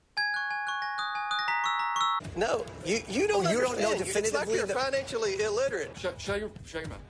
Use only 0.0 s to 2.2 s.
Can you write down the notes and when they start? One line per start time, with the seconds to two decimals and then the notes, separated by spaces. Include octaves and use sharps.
0.17 G#5 G#6
0.34 C#6 F#6
0.50 G#5
0.67 C#6 F#6
0.82 G#5 A#6
0.98 D#6 F#6
1.15 G#5
1.31 D#6 F#6
1.39 A#6
1.48 A#5 B6
1.64 C#6 E6
1.79 A#5
1.96 C#6 E6